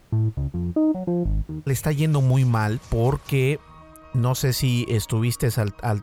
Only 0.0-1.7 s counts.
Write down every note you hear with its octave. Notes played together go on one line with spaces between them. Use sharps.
A2
C#2
F2
D#4
F#3
F3
G#1
D#2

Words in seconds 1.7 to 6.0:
le está yendo muy mal porque no sé si estuviste al,